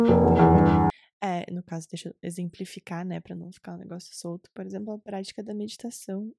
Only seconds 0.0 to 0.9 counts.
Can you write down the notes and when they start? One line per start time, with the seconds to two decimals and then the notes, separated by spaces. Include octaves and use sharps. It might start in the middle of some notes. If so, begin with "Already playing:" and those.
Already playing: A#3
0.08 F1
0.23 E2
0.39 E2
0.54 G1